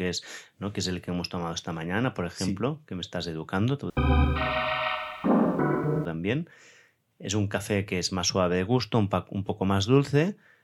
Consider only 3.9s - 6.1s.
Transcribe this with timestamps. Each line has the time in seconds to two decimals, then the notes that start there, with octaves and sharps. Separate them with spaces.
3.97 D2 C3 B3 G5 D#6
4.36 D#5 F#5 A#5 C6 D6 E6
5.24 F3 G3 G#3 A#3 C4 D4
5.59 D3 B3 E4 F#4
5.83 D3 D#3